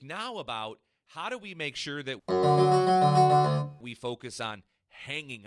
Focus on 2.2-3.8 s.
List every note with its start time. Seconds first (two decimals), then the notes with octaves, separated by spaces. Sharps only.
2.29 F#2
2.43 D3
2.58 F#3
2.72 F#4
2.87 F#3
3.02 D3
3.15 F#4
3.30 D3
3.45 D2